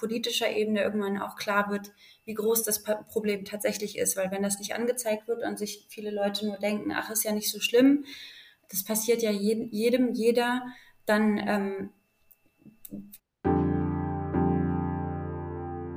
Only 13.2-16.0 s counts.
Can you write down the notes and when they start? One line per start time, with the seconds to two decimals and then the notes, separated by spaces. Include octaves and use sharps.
13.45 F2 D3 G3 G4
14.33 F2 D3 G3